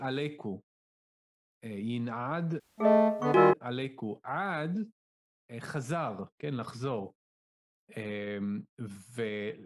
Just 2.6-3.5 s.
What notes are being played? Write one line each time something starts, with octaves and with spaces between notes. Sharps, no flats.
A3 G#4 D#5
D3 B3 C#6
D#3 G3 F4 F#4 A#4 G#5